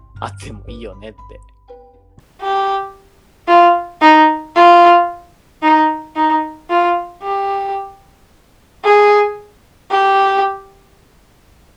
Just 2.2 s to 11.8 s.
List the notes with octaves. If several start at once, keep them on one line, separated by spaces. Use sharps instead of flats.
G4
F4
D#4
F4
D#4
D#4
F4
G4
G#4
G4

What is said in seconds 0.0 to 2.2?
あってもいいよねって。